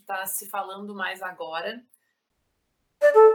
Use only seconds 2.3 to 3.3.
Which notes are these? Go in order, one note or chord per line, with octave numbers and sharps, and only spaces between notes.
D5
A4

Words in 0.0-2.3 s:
está se falando mais agora.